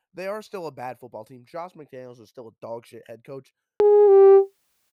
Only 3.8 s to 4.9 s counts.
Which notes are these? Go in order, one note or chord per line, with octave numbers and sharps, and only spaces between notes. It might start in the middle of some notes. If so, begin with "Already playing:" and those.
Already playing: G#4
G4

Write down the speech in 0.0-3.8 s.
They are still a bad football team. Josh McDaniels is still a dog shit head coach,